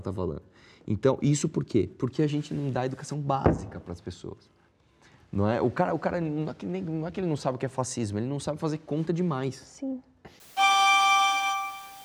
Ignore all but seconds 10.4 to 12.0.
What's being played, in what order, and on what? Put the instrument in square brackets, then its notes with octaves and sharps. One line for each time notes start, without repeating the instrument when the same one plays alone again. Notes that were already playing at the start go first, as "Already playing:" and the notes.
[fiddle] G5 D6